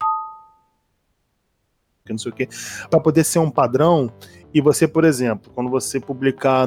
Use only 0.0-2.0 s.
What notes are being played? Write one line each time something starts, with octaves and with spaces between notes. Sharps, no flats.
A5 D#6